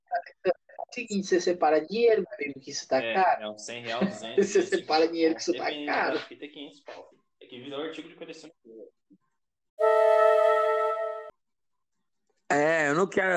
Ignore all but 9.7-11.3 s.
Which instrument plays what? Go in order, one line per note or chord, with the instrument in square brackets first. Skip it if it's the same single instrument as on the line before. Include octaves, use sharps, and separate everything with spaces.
[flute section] A4 D#5 E5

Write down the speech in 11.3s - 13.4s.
É, eu não quero.